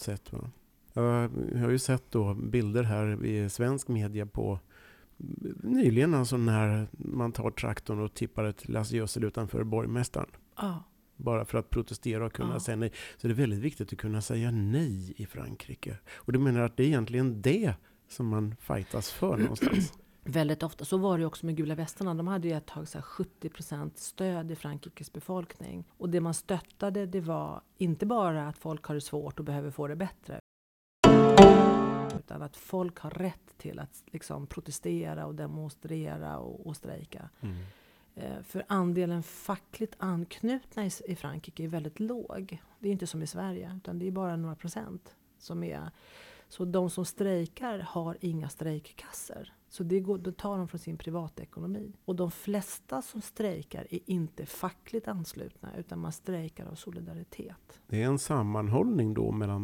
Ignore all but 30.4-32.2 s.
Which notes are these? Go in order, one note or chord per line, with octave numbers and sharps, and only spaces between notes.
C#3 A3 E4
G3 E4